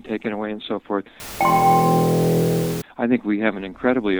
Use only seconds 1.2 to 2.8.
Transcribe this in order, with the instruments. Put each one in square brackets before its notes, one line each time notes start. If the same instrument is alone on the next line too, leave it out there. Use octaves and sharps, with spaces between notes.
[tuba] E1 [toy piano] G5 C6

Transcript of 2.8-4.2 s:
i think we have an incredibly